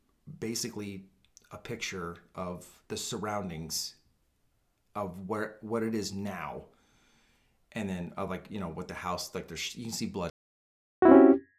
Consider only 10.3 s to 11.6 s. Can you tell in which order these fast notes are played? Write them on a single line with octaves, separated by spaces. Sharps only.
F#4 E4 C4 C#4 G4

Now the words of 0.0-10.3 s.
basically a picture of the surroundings of where what it is now. And then uh, like you know what the house like there's you can see blood